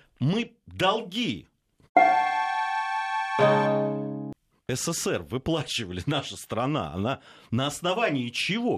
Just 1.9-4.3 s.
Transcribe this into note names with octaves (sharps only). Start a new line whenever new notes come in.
F#5 G5 A5 C#6
C#3 G#3 D#4